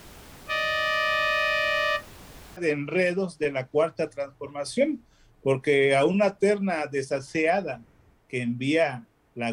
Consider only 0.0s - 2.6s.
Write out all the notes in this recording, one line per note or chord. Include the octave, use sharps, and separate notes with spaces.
D5 D#5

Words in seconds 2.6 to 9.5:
de enredos de la cuarta transformación, porque a una terna desaseada que envía la